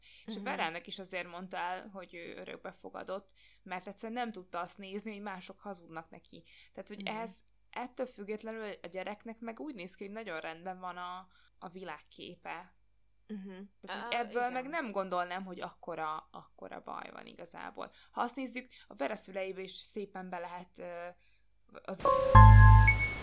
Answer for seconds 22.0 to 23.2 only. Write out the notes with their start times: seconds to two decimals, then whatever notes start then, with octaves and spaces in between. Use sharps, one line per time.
22.05 C5 C#5
22.35 G#1 G#2 A5 C6 G#6
22.88 C#7